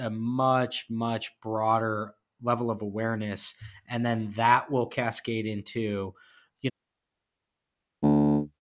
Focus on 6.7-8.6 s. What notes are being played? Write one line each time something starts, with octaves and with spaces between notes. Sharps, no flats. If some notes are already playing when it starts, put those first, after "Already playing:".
D2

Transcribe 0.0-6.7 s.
a much much broader level of awareness and then that will cascade into you